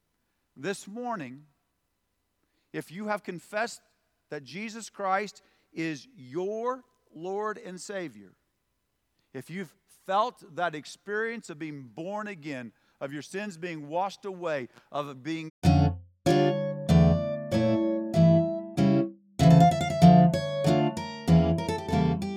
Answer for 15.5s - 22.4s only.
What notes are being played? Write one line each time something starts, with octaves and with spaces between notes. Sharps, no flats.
F2 D3 A3 C#4
D3 G3 D4 F4 C#5
E2 D3 A3 D5
A#2 A3 E4 C#5
G2 E3 A3 E4 E5
C#3 G3 C#4 E4
D2 C#3 E3 E5
A4
F5
E5
F5
E5
D2 D3 F3
C#5
D3 A3 D4 F4
A#4
E2 E3 A#3 C#4 E4
A#4
A4
G4
E2 C#3 G3 A#3 A4
G4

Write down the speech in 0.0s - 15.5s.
This morning, if you have confessed that Jesus Christ is your Lord and Savior, if you've felt that experience of being born again, of your sins being washed away, of being